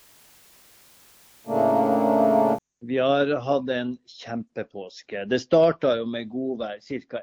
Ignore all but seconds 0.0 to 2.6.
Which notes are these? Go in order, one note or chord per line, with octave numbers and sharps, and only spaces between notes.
A2 C#3 A3 A#3 D4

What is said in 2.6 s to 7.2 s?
Vi har hatt en kjempepåske. Det starta jo med godvær ca.